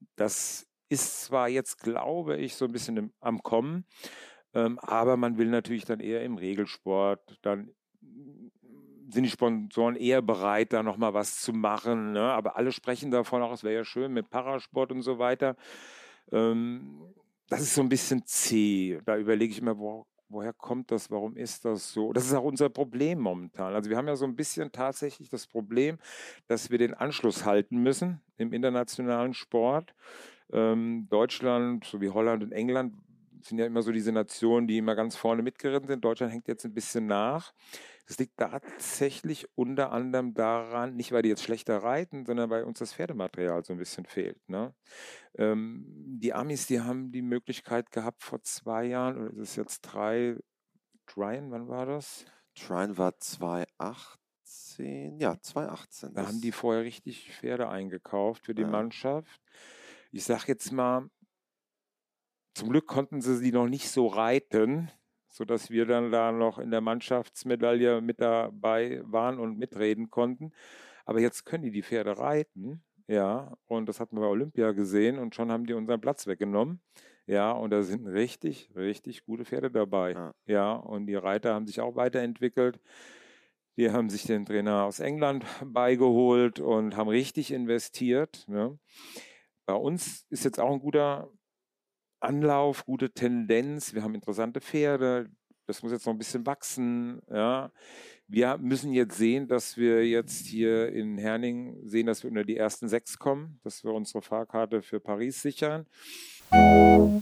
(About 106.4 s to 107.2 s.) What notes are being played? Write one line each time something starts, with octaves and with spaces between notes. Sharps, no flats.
E2 G#3 F#5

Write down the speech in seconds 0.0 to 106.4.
das ist zwar jetzt, glaube ich, so ein bisschen im, am Kommen, ähm, aber man will natürlich dann eher im Regelsport, dann sind die Sponsoren eher bereit, da nochmal was zu machen. Ne? Aber alle sprechen davon auch, es wäre ja schön mit Parasport und so weiter. Ähm, das ist so ein bisschen zäh. Da überlege ich immer, wo, woher kommt das, warum ist das so? Das ist auch unser Problem momentan. Also wir haben ja so ein bisschen tatsächlich das Problem, dass wir den Anschluss halten müssen im internationalen Sport. Ähm, Deutschland sowie Holland und England sind ja immer so diese Nationen, die immer ganz vorne mitgeritten sind. Deutschland hängt jetzt ein bisschen nach. Das liegt tatsächlich unter anderem daran, nicht weil die jetzt schlechter reiten, sondern weil uns das Pferdematerial so ein bisschen fehlt. Ne? Ähm, die Amis, die haben die Möglichkeit gehabt vor zwei Jahren, oder ist es jetzt drei, Tryon, wann war das? Trine war 2018, ja, 2018. Da haben die vorher richtig Pferde eingekauft für die Ja. Mannschaft. Ich sag jetzt mal, zum Glück konnten sie sie noch nicht so reiten, sodass wir dann da noch in der Mannschaftsmedaille mit dabei waren und mitreden konnten. Aber jetzt können die die Pferde reiten. Ja, und das hatten wir bei Olympia gesehen und schon haben die unseren Platz weggenommen. Ja, und da sind richtig, richtig gute Pferde dabei. Ja, ja und die Reiter haben sich auch weiterentwickelt. Die haben sich den Trainer aus England beigeholt und haben richtig investiert. Ne? Bei uns ist jetzt auch ein guter Anlauf, gute Tendenz. Wir haben interessante Pferde. Das muss jetzt noch ein bisschen wachsen. Ja. Wir müssen jetzt sehen, dass wir jetzt hier in Herning sehen, dass wir unter die ersten sechs kommen, dass wir unsere Fahrkarte für Paris sichern.